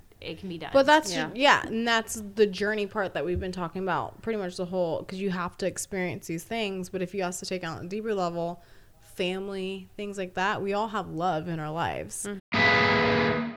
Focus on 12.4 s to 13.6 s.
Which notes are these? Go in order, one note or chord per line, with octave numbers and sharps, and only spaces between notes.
A#3 G#4 B4 E5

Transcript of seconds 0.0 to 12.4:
it can be done. But that's Yeah. yeah. and that's the journey part that we've been talking about pretty much the whole because you have to experience these things. But if you also take on a deeper level, family things like that, we all have love in our lives, mm-hmm.